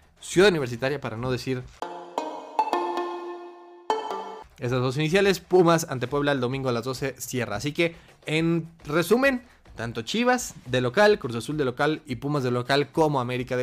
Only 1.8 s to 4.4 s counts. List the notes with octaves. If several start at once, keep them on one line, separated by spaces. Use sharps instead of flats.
F3
D#4
A5
F4
F4
A4
G3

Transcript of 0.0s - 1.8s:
Ciudad Universitaria, para no decir